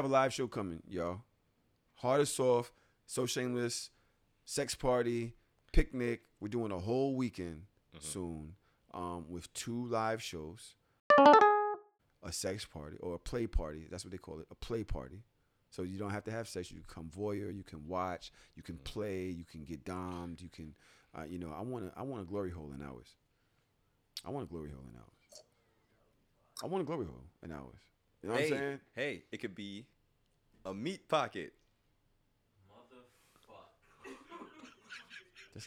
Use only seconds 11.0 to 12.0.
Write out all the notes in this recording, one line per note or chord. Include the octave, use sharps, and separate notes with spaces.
D5
C#4
D4
A4
G#4